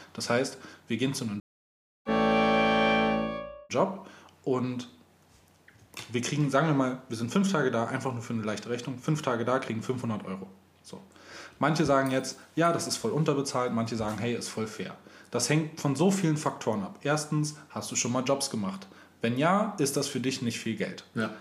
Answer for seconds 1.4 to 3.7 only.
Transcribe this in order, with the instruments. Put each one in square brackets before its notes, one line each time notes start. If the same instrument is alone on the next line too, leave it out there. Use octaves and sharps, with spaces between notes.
[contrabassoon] A1 [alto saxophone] A3 [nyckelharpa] C#5 D5 [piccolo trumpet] G5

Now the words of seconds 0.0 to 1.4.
Das heißt, wir gehen zu einem